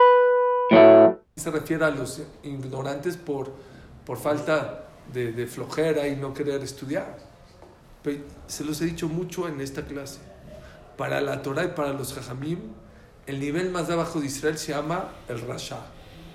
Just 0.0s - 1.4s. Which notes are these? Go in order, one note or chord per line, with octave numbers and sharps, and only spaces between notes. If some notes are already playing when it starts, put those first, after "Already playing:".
Already playing: B4
A2 F#3 A3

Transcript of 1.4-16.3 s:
se refiere a los ignorantes por, por falta de, de flojera y no querer estudiar. Pero se los he dicho mucho en esta clase. Para la Torah y para los Jajamim, el nivel más de abajo de Israel se llama el Rasha.